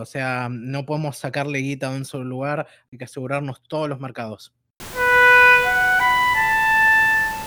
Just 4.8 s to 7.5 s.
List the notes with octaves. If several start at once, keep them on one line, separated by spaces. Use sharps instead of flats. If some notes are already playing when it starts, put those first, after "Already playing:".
B4
F#5
B5
A5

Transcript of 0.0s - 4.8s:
O sea, no podemos sacarle guita de un solo lugar, hay que asegurarnos todos los mercados.